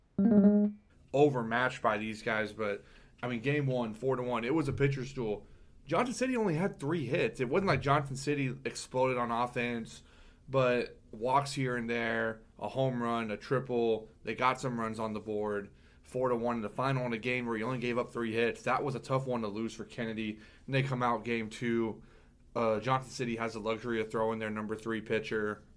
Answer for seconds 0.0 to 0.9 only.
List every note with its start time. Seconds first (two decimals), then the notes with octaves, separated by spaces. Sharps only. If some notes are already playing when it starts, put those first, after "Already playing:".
0.19 G3
0.25 A#3
0.31 G#3
0.37 G3
0.44 G#3